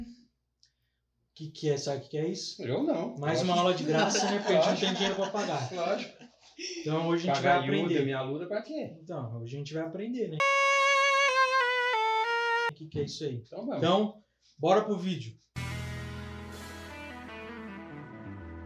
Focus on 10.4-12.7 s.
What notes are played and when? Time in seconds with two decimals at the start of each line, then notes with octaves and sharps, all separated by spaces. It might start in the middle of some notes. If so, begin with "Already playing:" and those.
Already playing: C#5
11.28 C5
11.60 B4
11.93 A4
12.26 A#4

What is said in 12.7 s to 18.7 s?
O que, que é isso aí. Então vamos. Então, bora pro vídeo.